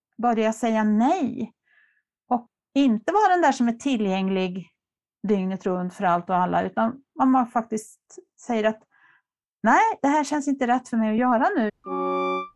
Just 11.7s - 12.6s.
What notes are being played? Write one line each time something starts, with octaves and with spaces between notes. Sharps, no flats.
F#3 C#4 D6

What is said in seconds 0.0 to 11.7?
börja säga nej inte vara den där som är tillgänglig dygnet runt för allt och alla, utan man faktiskt säger att nej, det här känns inte rätt för mig att göra nu.